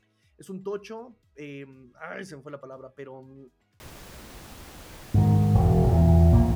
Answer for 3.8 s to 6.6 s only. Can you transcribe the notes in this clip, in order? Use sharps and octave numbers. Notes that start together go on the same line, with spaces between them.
G#2 D#3
E1
E2 A#2
A#1 A#2 A#3